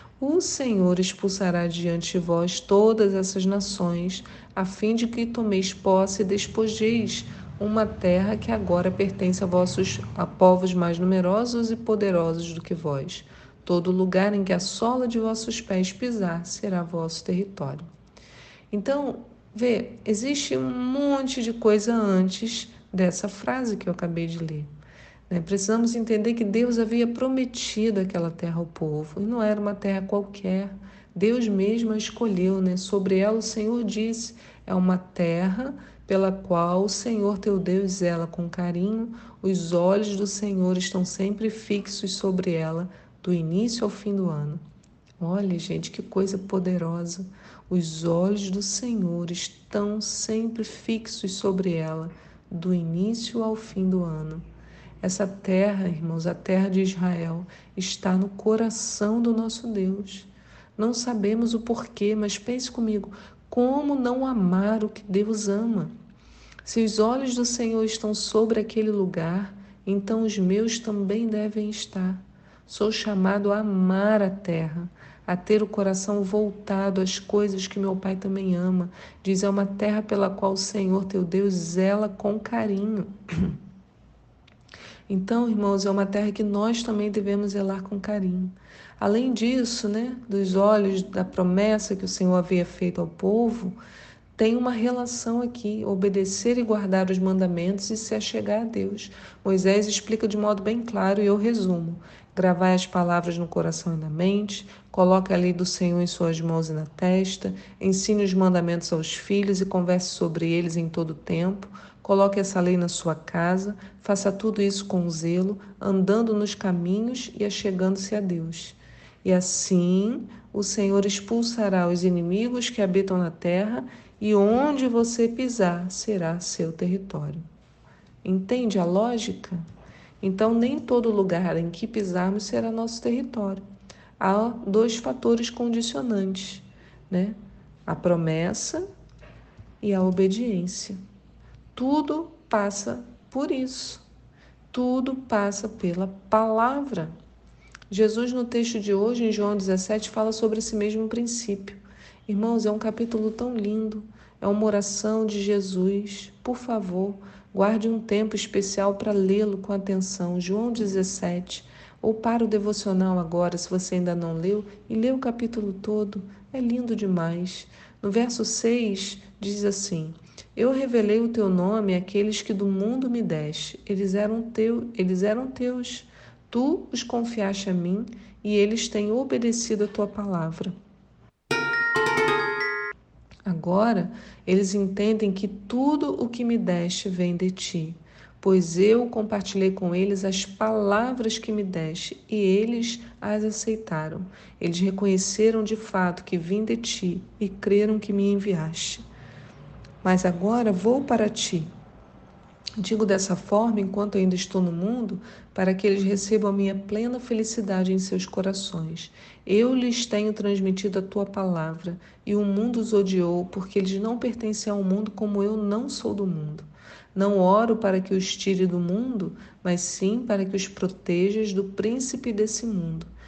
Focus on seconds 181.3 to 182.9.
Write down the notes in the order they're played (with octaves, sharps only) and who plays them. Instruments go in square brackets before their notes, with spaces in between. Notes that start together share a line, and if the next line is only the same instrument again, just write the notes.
[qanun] A#4 [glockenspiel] F6
[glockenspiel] A#6
[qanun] A4 [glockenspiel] C6
[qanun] A#4
[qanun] A4 [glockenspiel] C#7
[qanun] G#4
[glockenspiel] G#6
B6